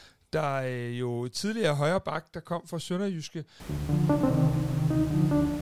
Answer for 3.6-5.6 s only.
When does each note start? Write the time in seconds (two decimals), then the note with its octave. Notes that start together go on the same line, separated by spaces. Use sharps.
3.69 D2
3.89 D3 F3
4.09 C2 D4
4.23 C4
4.30 C3 D#3
4.51 C2
4.70 C3 D#3
4.90 D2 D#4
5.10 D3 F3
5.31 D2 D4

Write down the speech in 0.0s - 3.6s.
der øh, jo tidligere højre bak, der kom fra Sønderjyske,